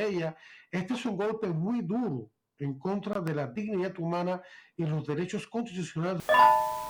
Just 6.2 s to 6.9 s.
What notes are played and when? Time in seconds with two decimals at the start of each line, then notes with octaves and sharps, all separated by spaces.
6.29 D#5
6.34 B5
6.39 A5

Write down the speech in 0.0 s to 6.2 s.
ella, este es un golpe muy duro en contra de la dignidad humana y los derechos constitucionales